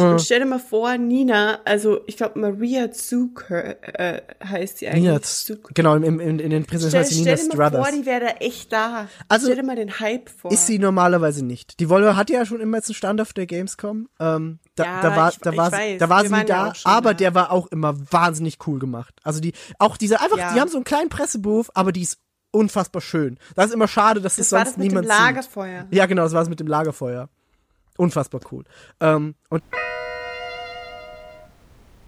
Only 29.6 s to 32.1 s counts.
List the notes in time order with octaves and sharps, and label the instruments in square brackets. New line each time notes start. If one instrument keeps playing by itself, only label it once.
[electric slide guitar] B4 D#5 [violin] F5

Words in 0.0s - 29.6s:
und stell dir mal vor, Nina, also ich glaube Maria Zucker äh, heißt sie eigentlich. Nina, Zucker. genau, im, im, in den Stell, Präsentationen stell Nina dir mal vor, Struthers. die wäre da echt da. Also, stell dir mal den Hype vor. Ist sie normalerweise nicht. Die Volvo hatte ja schon immer jetzt einen Stand auf der Gamescom. Ähm, da, Ja, da war, ich- da war, sie, weiß. da war sie nie da, aber da. der war auch immer wahnsinnig cool gemacht. Also die, auch diese, einfach, Ja. die haben so einen kleinen Pressebooth, aber die ist unfassbar schön. Das ist immer schade, dass das es war sonst das mit dem niemand Lagerfeuer. sieht. Ja, genau, das war es mit dem Lagerfeuer. Unfassbar cool. Ähm, und Mhm.